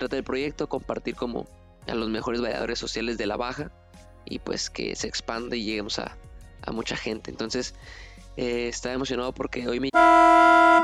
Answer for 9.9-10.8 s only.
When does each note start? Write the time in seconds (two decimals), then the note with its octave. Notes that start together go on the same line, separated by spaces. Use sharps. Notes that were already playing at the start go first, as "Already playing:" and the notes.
9.94 E4 F5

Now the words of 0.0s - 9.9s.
trata el proyecto, compartir como a los mejores bailadores sociales de la baja y pues que se expande y lleguemos a, a mucha gente, entonces eh, estaba emocionado porque hoy me